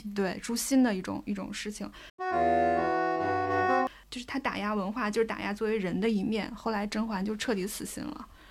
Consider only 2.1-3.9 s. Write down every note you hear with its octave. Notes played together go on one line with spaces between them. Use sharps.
F#4
E2 F4
E3 F#4
G2 F#4
F#4
C4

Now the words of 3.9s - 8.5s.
就是他打压文化，就是打压作为人的一面。后来甄嬛就彻底死心了，